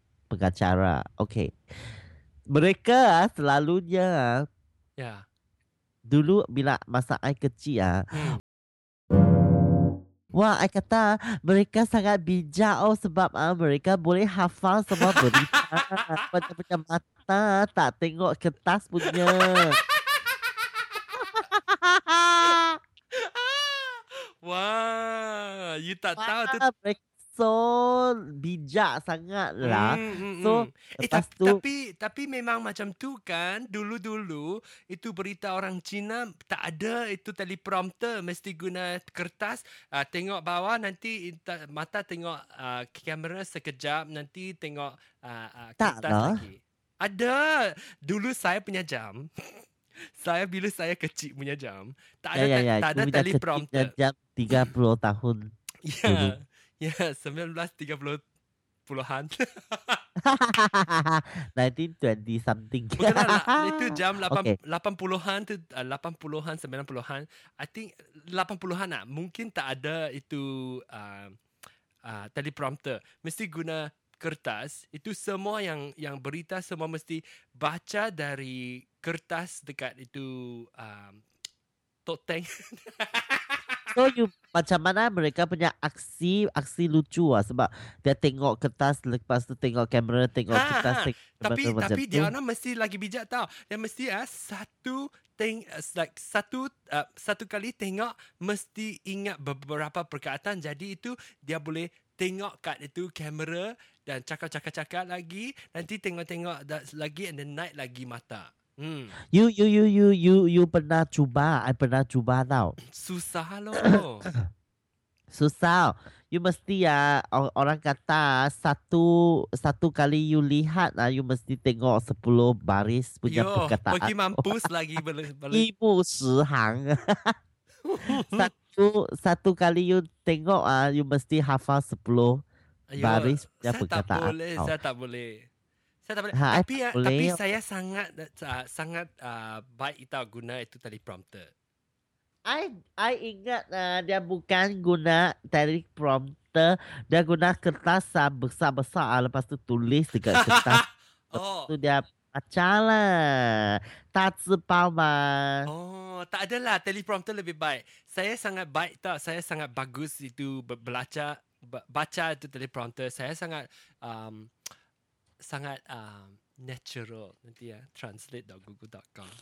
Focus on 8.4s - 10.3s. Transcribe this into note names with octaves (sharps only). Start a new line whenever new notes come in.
E2 G2 C#3 F3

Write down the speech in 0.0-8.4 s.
pengacara. Okay, mereka ah, selalunya ah, Ya. dulu bila masa I kecil ah, Hmm.